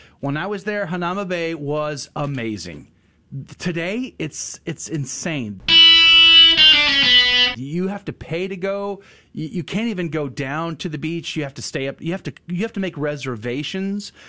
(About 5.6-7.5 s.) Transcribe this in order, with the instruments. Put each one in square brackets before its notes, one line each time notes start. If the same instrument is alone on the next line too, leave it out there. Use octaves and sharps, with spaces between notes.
[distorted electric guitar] E4
D#4
D4
C#4
B3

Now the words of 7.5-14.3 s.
You have to pay to go. You, can't even go down to the beach. You have to stay up. You have to you have to make reservations.